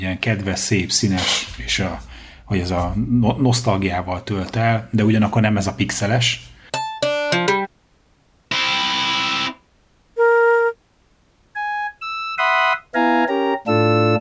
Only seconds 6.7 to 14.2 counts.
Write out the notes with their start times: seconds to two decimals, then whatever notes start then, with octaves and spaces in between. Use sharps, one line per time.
6.74 A5
7.03 D4
7.32 F3
7.48 G3
8.52 C4 E4
10.17 A#4
11.55 G#5
12.01 E6
12.38 E5 F#5 B5 C6 D#6
12.95 B3 E4 F5 G#5 A#5
13.29 C#4 G4 A#4 A#5
13.67 A2 D4 F4 A4 E6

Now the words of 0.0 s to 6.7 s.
ilyen kedves, szép, színes, és a, hogy ez a nosztalgiával tölt el, de ugyanakkor nem ez a pixeles,